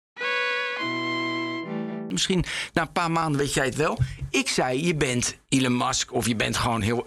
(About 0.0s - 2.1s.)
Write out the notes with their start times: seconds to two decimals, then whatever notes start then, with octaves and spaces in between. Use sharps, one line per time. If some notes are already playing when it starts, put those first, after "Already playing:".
0.18 B4 C#5
0.78 B2 E4 C6
1.63 E3 G3 A3